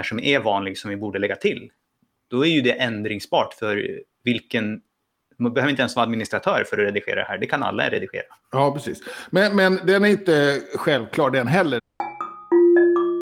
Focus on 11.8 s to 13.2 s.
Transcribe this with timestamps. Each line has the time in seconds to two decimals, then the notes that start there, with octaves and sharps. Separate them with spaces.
12.00 G#5
12.21 D#6
12.52 F4
12.76 D#5
12.96 D6